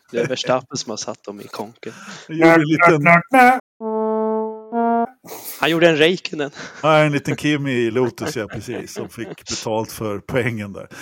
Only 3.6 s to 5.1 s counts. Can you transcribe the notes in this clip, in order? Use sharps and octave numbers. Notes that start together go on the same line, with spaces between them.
A3
A#3